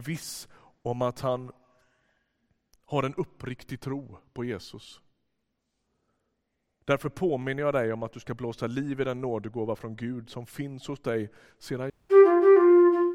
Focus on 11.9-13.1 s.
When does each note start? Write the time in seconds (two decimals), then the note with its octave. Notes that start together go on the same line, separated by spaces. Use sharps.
12.10 G4
12.25 F4
12.41 G4
12.56 F4
12.92 F4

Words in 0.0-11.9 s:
viss om att han har en uppriktig tro på Jesus. Därför påminner jag dig om att du ska blåsa liv i den nådegåva från Gud som finns hos dig sedan